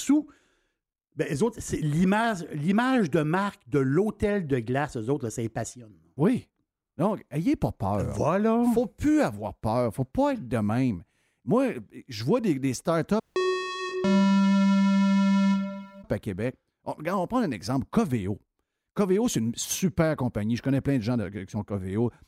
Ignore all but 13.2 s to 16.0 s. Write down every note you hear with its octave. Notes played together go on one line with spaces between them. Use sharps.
F#4
G3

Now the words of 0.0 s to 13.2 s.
sous. Ben, les autres, c'est l'image, l'image de marque de l'hôtel de glace, eux autres, là, ça les passionne. Oui. Donc, ayez pas peur. Voilà. faut plus avoir peur. faut pas être de même. Moi, je vois des, startups